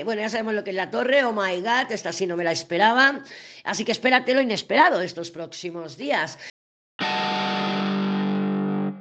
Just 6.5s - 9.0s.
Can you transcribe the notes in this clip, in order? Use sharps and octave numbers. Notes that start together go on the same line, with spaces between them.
D3 G3 D4 D#5 F#5 A5